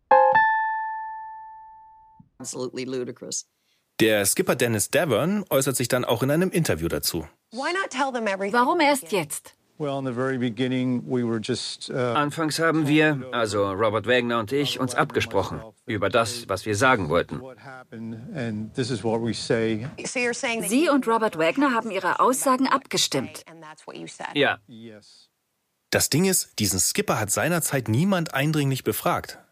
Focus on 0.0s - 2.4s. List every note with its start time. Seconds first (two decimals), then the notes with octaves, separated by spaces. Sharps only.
0.11 C5 G#5 A5
0.35 A5 A6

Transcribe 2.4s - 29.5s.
Der Skipper Dennis Davern äußert sich dann auch in einem Interview dazu. Warum erst jetzt? Uh, Anfangs haben wir, also Robert Wagner und ich, uns abgesprochen über das, was wir sagen wollten. Sie und Robert Wagner haben ihre Aussagen abgestimmt. Ja. Das Ding ist, diesen Skipper hat seinerzeit niemand eindringlich befragt.